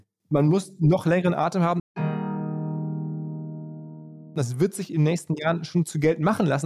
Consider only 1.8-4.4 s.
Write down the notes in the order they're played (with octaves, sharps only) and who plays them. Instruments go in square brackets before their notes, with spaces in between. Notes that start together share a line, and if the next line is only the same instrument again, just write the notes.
[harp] B2 D#3 G3 A#3 G#4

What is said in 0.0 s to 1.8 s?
man muss noch längeren Atem haben.